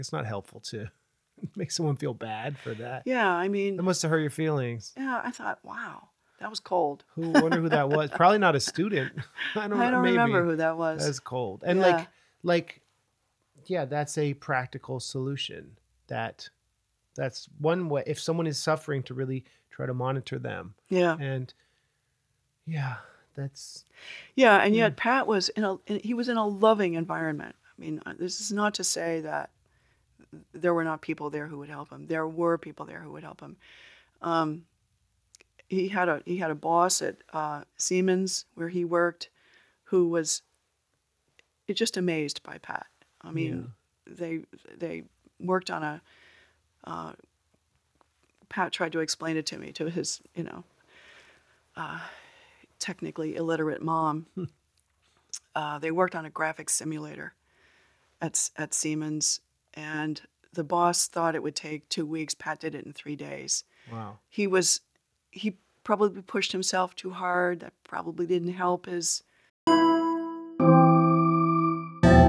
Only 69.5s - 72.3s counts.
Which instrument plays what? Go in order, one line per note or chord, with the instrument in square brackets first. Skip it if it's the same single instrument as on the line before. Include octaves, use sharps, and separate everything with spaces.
[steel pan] E4 [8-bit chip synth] B5
[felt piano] E3 [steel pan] C4 [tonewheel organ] D6
[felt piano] E1 E5 G5 [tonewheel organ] D#2 E4 A6 [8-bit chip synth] F3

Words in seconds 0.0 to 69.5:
It's not helpful to make someone feel bad for that. Yeah, I mean, That must have hurt your feelings. yeah, I thought, wow, that was cold. Who wonder who that was? Probably not a student. I don't. I don't maybe. remember who that was. That's cold. And Yeah. like like yeah, that's a practical solution. That that's one way if someone is suffering to really try to monitor them. yeah, And yeah, that's yeah, and yet Pat was in a in, he was in a loving environment. I mean, uh, this is not to say that there were not people there who would help him. There were people there who would help him. Um, he had a he had a boss at uh, Siemens where he worked, who was just amazed by Pat. I mean, they they worked on a. Uh, Pat tried to explain it to me to his you know, uh, technically illiterate mom. uh, they worked on a graphics simulator at at Siemens, and the boss thought it would take two weeks. Pat did it in three days wow. he was he probably pushed himself too hard that probably didn't help his